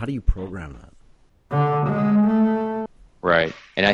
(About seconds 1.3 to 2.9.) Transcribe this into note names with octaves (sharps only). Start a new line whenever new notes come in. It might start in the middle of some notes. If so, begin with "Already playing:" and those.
D3
G#3
A3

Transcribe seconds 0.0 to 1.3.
how do you program that?